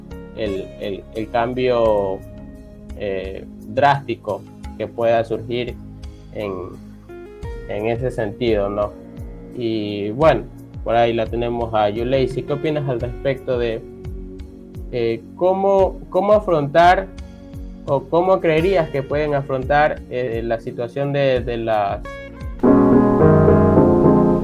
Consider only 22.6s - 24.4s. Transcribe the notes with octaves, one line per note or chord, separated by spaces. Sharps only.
B2 G#3 C#4
B2 G#3 C#4
F#2 D#3 G#3
F#2 D#3 G#3
F2 D3 F3 G#3 C4
F2 D3 F3 G#3 C4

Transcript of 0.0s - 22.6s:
el, cambio eh, drástico que pueda surgir en, en ese sentido, ¿no? Y bueno, por ahí la tenemos a Yuleisi. ¿Qué opinas al respecto de eh, cómo, cómo afrontar o cómo creerías que pueden afrontar eh, la situación de, de las